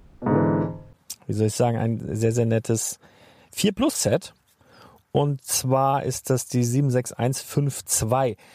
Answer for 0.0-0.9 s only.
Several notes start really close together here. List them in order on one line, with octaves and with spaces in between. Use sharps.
B2 G#2 D3 E3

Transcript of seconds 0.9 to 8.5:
wie soll ich sagen, ein sehr, sehr nettes 4 Plus Set. Und zwar ist das die 76152.